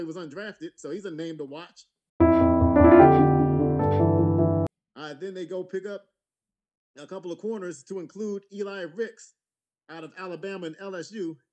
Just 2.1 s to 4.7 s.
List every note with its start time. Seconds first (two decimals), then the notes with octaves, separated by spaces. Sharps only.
2.20 F2 E4
2.41 F2
2.61 F2
2.76 D4
2.79 F2 E4
2.91 F4
2.99 D3 G4
3.19 D3
3.40 D3
3.59 D3
3.79 G2 A4
4.00 E3
4.19 E3
4.38 E3